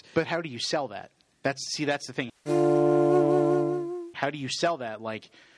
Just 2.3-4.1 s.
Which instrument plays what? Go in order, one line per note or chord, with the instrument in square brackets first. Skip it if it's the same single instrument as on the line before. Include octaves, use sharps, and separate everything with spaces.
[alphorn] D3 [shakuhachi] F4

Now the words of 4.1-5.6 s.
How do you sell that? Like,